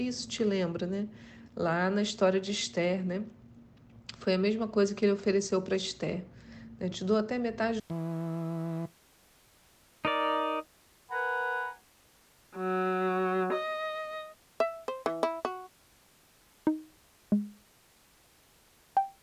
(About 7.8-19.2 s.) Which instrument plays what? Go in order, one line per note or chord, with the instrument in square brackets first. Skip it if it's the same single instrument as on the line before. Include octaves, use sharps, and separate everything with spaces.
[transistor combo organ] E3
[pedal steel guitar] D#4 A#4 D5
[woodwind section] A#4 B4 F#5 G#5 A#5 B5
[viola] F#3
D#5
[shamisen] E5
C5
E3
E4
F#4
[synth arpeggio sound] D#4
G#3
G5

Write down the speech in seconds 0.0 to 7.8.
isso te lembra, né? Lá na história de Esther, né? Foi a mesma coisa que ele ofereceu para Esther. Eu te dou até metade